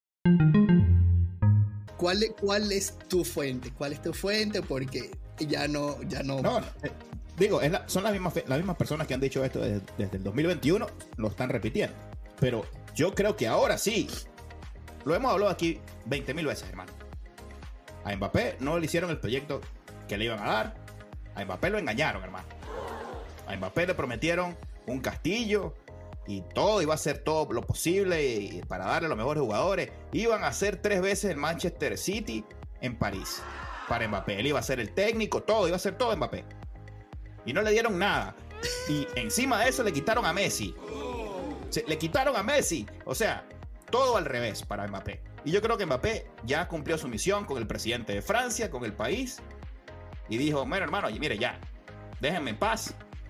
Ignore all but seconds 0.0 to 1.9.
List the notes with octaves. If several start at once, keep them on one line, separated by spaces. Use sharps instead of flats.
F3
D#3
G#3
F3
G#2
F2
G#2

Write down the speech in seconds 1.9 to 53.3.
¿Cuál, es- ¿Cuál es tu fuente? ¿Cuál es tu fuente? Porque ya no, ya no. No, eh, digo, la- son las mismas, las mismas personas que han dicho esto desde, desde el 2021, lo están repitiendo. Pero yo creo que ahora sí. Lo hemos hablado aquí 20 mil veces, hermano. A Mbappé no le hicieron el proyecto que le iban a dar. A Mbappé lo engañaron, hermano. A Mbappé le prometieron un castillo y todo, iba a hacer todo lo posible para darle los mejores jugadores. Iban a hacer tres veces el Manchester City en París para Mbappé. Él iba a ser el técnico, todo, iba a ser todo Mbappé. Y no le dieron nada. Y encima de eso le quitaron a Messi. Le quitaron a Messi. O sea, todo al revés para Mbappé. Y yo creo que Mbappé ya cumplió su misión con el presidente de Francia, con el país. Y dijo, bueno hermano, mire ya, déjenme en paz.